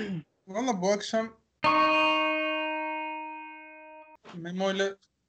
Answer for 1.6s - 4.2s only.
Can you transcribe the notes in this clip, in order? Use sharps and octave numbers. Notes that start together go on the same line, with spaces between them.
D#4 C#6